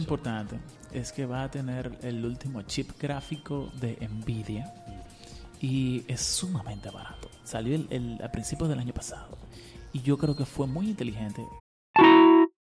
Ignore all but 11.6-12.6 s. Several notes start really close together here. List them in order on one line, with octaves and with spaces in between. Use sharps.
A5 F#4 E4 A#5